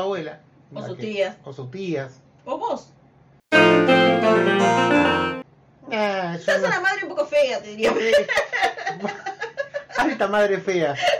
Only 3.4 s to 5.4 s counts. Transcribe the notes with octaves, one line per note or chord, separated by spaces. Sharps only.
A2 F3 D#4
D4
A2 F3 C4
A#3
A#2 F3 A3
G3
G3
A#2 F3
C4
F2 D4
D#3
C4